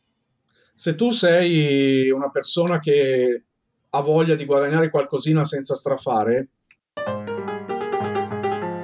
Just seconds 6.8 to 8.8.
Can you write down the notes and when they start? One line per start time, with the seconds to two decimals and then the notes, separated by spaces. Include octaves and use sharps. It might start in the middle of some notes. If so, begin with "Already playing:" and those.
6.97 D5
7.06 G#2 C5
7.27 A#4
7.37 G3
7.48 G#4
7.68 A#3 G4
7.81 G#4
7.92 G4
8.00 G#2 G#4
8.15 G4
8.31 G#2 G#4
8.43 G4
8.52 G#4
8.62 F3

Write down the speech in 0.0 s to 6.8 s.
Se tu sei una persona che ha voglia di guadagnare qualcosina senza strafare,